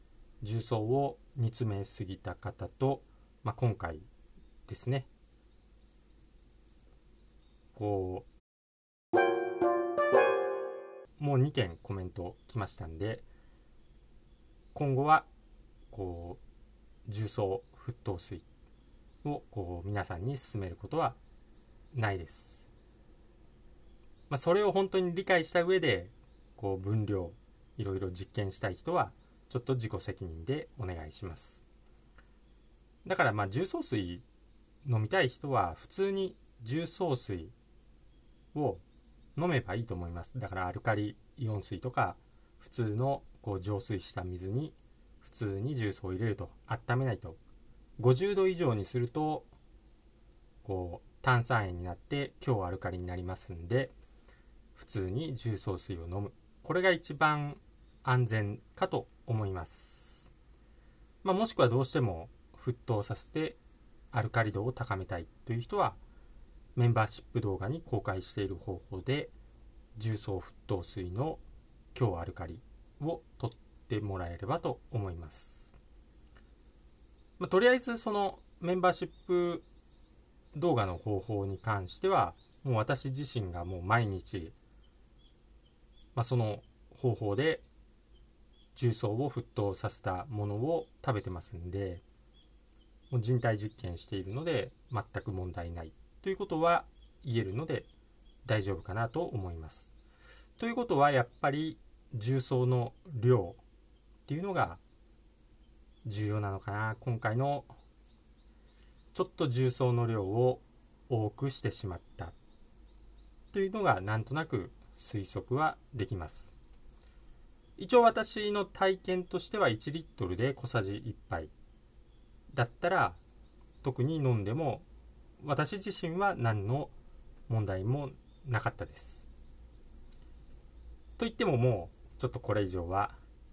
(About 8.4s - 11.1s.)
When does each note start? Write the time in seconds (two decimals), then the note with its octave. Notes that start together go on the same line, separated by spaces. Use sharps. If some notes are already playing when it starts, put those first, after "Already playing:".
9.13 F4 F#4 A#4 C#5 G5
9.62 F4 D5
9.98 D5
10.12 G4 A#4 C5 C#5 F#5 G#5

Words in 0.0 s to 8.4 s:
重曹を煮詰めすぎた方と、まあ、今回ですね、こ